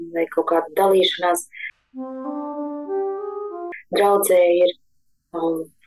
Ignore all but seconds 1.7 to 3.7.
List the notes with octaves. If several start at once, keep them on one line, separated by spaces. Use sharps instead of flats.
C4
D4
D4
G4
G#4
F4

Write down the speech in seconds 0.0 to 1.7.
vai kaut kāda dalīšanās